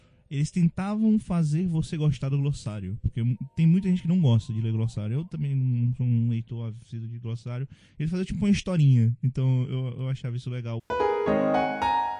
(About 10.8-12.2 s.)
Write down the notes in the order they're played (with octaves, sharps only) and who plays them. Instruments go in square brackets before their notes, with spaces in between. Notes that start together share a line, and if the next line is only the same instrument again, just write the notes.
[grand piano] B4
G#4 A#4
D#3 G#3 C4 C#5 D#5
F#5 G#5
G#5 A#5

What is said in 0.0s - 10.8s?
Eles tentavam fazer você gostar do glossário. Porque tem muita gente que não gosta de ler glossário. Eu também não sou um leitor ávido de glossário. Eles faziam tipo uma historinha. Então eu, eu achava isso legal.